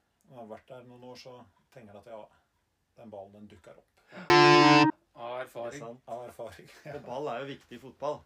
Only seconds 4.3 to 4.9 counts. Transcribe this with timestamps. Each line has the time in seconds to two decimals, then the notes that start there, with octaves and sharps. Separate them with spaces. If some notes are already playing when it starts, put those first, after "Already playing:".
Already playing: D3 F4
4.62 D#4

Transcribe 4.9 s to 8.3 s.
Av erfaring. Sant? Av erfaring. Og ball er jo viktig i fotball.